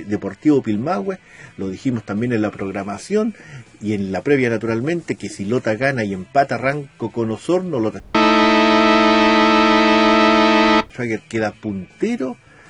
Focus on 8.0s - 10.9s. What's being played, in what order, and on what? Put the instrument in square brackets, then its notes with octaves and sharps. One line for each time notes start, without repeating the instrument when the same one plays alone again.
[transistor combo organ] A3 D#4 E4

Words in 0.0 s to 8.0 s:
Deportivo Pilmahue. Lo dijimos también en la programación y en la previa naturalmente que si Lota gana y empata Ranco con Osorno, Lota